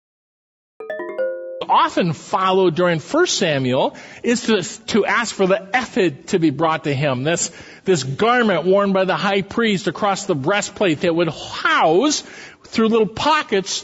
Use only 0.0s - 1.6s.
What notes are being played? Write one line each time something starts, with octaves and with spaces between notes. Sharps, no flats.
A4
D#5
F4
G4
C5